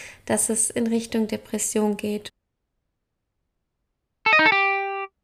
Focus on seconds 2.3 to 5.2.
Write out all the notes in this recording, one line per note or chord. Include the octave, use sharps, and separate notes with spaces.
A4
D#5
D#4
A4
G4